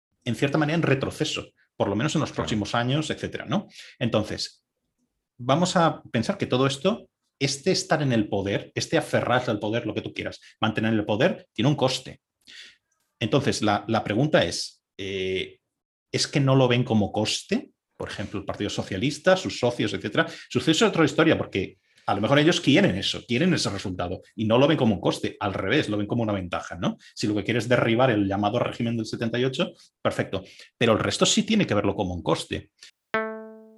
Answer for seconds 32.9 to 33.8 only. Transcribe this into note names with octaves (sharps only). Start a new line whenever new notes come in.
A3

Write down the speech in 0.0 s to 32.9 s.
en cierta manera, en retroceso, por lo menos en los próximos años, etcétera, ¿no? Entonces, vamos a pensar que todo esto este estar en el poder, este aferrarse al poder, lo que tú quieras, mantener el poder, tiene un coste. Entonces, la, pregunta es, eh, ¿es que no lo ven como coste? por ejemplo, el Partido Socialista, sus socios, etcétera. Sucede es otra historia, porque a lo mejor ellos quieren eso, quieren ese resultado y no lo ven como un coste, al revés, lo ven como una ventaja, ¿no? Si lo que quieres es derribar el llamado régimen del 78, perfecto, pero el resto sí tiene que verlo como un coste.